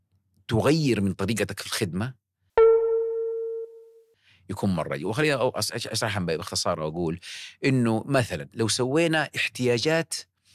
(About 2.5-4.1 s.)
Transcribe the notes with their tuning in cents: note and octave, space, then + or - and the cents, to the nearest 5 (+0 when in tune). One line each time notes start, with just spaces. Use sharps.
A#4 -45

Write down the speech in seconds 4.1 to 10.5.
يكون مرة وخليني أشرحها باختصار وأقول إنه مثلا لو سوينا احتياجات